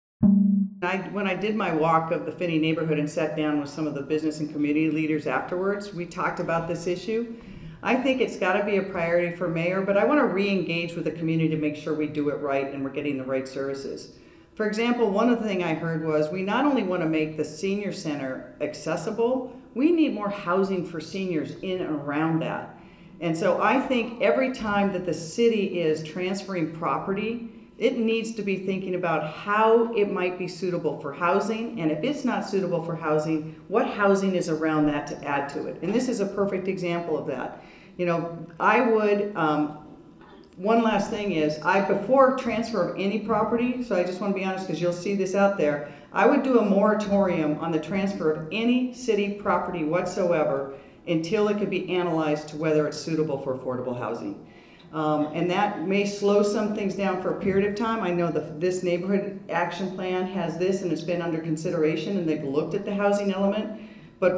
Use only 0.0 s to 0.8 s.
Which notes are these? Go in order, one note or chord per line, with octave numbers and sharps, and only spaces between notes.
G3 A3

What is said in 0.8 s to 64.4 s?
I, when I did my walk of the Phinney neighborhood and sat down with some of the business and community leaders afterwards, we talked about this issue. I think it's gotta be a priority for mayor, but I wanna re-engage with the community to make sure we do it right and we're getting the right services. For example, one of the thing I heard was, we not only wanna make the senior center accessible, we need more housing for seniors in and around that. And so I think every time that the city is transferring property, it needs to be thinking about how it might be suitable for housing, and if it's not suitable for housing, what housing is around that to add to it. And this is a perfect example of that. You know, I would, um, one last thing is, I, before transfer of any property, so I just want to be honest because you'll see this out there, I would do a moratorium on the transfer of any city property whatsoever until it could be analyzed to whether it's suitable for affordable housing. Um, and that may slow some things down for a period of time. I know the, this neighborhood action plan has this and it's been under consideration and they've looked at the housing element. But